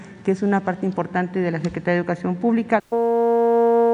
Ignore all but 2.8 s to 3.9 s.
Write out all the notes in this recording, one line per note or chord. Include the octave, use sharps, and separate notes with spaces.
A#3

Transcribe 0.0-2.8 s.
que es una parte importante de la Secretaría de Educación Pública.